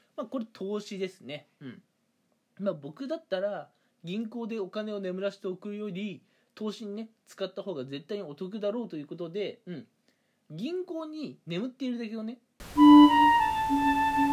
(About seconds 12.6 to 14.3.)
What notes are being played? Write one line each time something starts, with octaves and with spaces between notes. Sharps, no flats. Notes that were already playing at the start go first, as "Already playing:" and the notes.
D4 B5
A#5
A5
C#4
C#4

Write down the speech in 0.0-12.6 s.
まあ、これ投資ですね、うん。まあ、僕だったら銀行でお金を眠らせておくより投資にね使った方が絶対にお得だろうということで、うん、銀行に眠っているだけのね